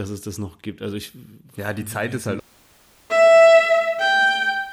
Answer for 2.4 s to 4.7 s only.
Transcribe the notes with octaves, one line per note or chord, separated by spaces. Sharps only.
E5
G5